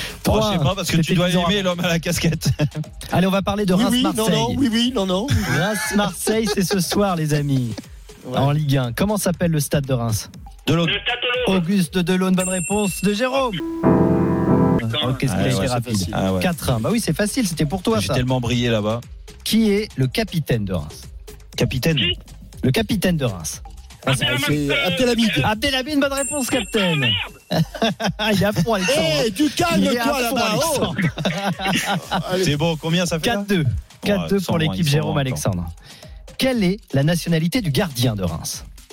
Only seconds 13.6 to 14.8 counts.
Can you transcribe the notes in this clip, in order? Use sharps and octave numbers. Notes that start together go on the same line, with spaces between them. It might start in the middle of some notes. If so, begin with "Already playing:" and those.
Already playing: E4
G1 F2 C3 E3
G1 F2 C3 E3 E4